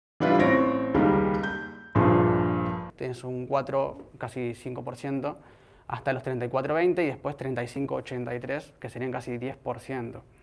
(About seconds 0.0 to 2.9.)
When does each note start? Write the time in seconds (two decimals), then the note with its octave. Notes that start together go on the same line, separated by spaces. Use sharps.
0.20 E3 G3 D4 E4 F4 B4
0.38 A1 C4 C5 C#5 A#6 D7
0.94 C#2 D#3 G3 G#3 A#3
1.43 G6
1.95 A#1 G2 A#2 F3 G#4 C5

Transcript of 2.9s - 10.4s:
tienes un 4, casi 5% hasta los 34.20 y después 35.83, que serían casi 10%